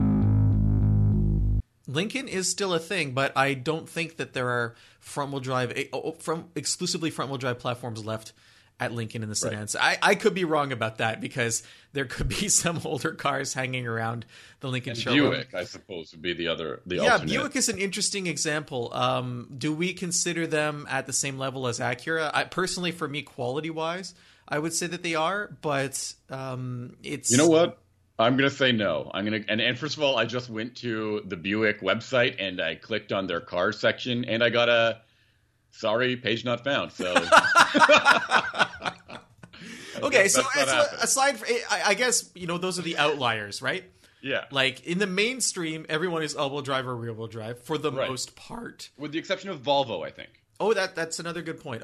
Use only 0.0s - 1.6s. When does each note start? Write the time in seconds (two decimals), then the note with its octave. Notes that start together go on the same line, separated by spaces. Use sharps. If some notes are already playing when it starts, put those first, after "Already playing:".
Already playing: G#1 G#3 C4
0.22 G#2
0.52 G#1
0.82 G#2
1.12 G#1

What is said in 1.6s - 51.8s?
Lincoln is still a thing, but I don't think that there are front wheel drive eh, oh, oh, from exclusively front wheel drive platforms left at Lincoln in the sedans. Right. I, I could be wrong about that because there could be some older cars hanging around the Lincoln and showroom. Buick, I suppose, would be the other. The yeah, alternate. Buick is an interesting example. Um, do we consider them at the same level as Acura? I, personally, for me, quality wise, I would say that they are, but um, it's. You know what? I'm gonna say no. I'm gonna and, and first of all, I just went to the Buick website and I clicked on their car section and I got a sorry page not found. So okay, so aside from, I guess you know those are the outliers, right? Yeah. Like in the mainstream, everyone is all-wheel drive or rear-wheel drive for the right. most part, with the exception of Volvo, I think. Oh, that that's another good point.